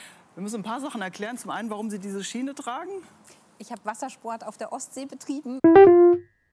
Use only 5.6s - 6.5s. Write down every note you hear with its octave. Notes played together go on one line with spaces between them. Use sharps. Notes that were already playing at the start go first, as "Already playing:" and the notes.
E4
G4
F4